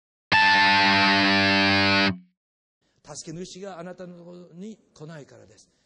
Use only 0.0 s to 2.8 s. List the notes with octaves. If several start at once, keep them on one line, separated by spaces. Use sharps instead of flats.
G2 A5